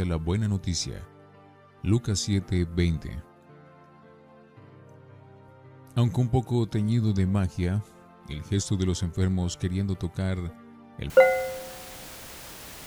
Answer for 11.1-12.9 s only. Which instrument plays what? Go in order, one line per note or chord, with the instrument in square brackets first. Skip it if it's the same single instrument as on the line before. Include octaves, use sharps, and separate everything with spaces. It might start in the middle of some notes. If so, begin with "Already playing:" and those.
[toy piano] C5 F#5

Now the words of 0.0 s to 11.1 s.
la buena noticia. Lucas 7:20 Aunque un poco teñido de magia, el gesto de los enfermos queriendo tocar el